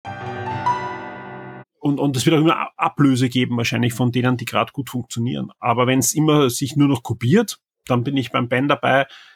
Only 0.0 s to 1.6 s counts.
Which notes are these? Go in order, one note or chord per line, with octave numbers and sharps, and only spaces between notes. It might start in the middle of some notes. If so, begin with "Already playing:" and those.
C2 G5
B2
G5
B2
C2 A5
B5